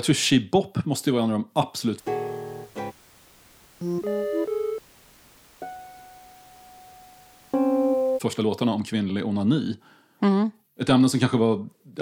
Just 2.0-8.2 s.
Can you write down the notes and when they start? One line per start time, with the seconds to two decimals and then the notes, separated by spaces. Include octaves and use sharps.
2.06 A#2 D#3 F#4 G#4 A4
2.75 G#2 C#3 F4 B4 C5 G5
3.81 F3 F4
4.04 G#3 G#4 D5
4.33 E4
4.47 G#4 A4
5.62 F#5
7.53 C4 C#4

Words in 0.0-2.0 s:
tror She Bop måste ju vara en av de absolut